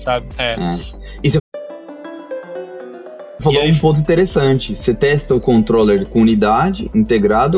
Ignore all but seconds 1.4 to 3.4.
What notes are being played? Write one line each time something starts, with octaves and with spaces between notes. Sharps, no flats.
D5
E4
D4
E4
D4
C5
F3
F#4
B3
F4
D#5
D5